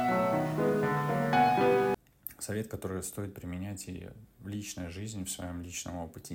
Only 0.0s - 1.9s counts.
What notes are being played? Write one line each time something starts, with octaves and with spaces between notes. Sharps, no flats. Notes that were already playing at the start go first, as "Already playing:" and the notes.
Already playing: B2 E5 F#5
F#3 A3
D#3
G#3 B3
D3
F#3 A#3
B2 F#5 G#5
G3 B3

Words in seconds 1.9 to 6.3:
совет, который стоит применять и в личной жизни, в своем личном опыте.